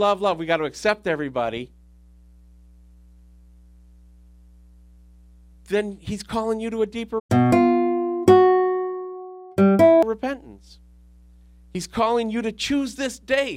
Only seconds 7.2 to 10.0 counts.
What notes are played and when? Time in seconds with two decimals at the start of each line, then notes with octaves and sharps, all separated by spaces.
7.31 B2
7.52 F4
8.28 F#4
9.58 G3
9.79 E4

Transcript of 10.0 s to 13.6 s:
repentance. He's calling you to choose this day